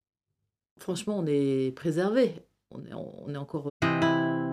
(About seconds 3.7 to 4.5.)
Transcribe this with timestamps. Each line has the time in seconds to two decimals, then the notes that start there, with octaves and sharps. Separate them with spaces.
3.82 C3 E3 C4 D#5
4.02 E4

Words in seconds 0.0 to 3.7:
Franchement, on est préservé. On est, encore.